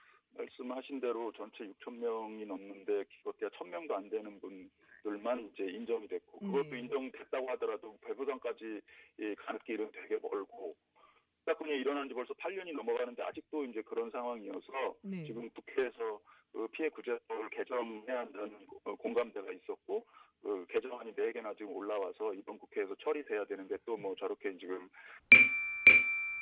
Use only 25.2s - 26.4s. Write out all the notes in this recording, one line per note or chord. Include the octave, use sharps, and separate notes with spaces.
D7
D7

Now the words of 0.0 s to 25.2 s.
말씀하신 대로 전체 6천 명이 넘는데 기껏해야 1천 명도 안 되는 분들만 이제 인정이 됐고 그것도 네. 인정됐다고 하더라도 배부상까지 이 가는 길은 되게 멀고 사건이 일어난 지 벌써 8년이 넘어가는데 아직도 이제 그런 상황이어서 네. 지금 국회에서 그 피해 구제법을 개정해야 한다는 어, 공감대가 있었고 그 개정안이 4개나 지금 올라와서 이번 국회에서 처리돼야 되는데 또 뭐 저렇게 지금